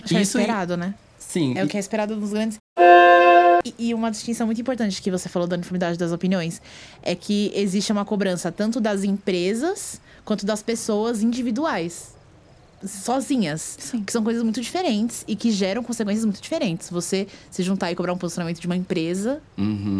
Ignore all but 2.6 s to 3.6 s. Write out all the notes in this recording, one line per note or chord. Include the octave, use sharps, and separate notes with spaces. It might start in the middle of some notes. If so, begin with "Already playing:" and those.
F4 C5